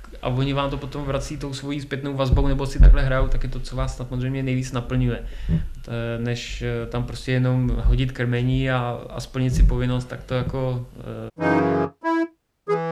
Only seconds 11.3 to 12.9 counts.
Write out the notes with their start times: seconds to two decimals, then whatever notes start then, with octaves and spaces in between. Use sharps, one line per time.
11.39 F#2 C#3 E3 D#4
12.03 E4
12.69 E3 G#4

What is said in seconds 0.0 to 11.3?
a oni vám to potom vrací tou svojí zpětnou vazbou nebo si takhle hrajou, tak je to, co vás samozřejmě nejvíc naplňuje. Než eh, tam prostě jenom hodit krmení a, a splnit si povinnost, tak to jako